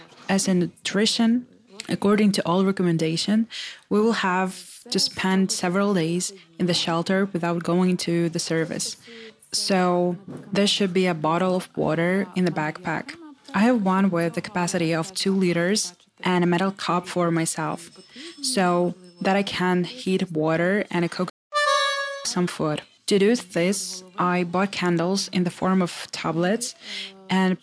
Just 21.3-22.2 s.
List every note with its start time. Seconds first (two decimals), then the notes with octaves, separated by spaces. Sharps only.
21.55 D5
21.66 C#5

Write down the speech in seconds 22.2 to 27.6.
some food. To do this, I bought candles in the form of tablets and